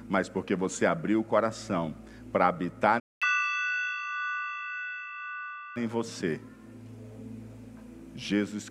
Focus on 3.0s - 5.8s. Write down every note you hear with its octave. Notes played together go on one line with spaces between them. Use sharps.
D6 F#6 B6 E7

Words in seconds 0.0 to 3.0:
mas porque você abriu o coração para habitar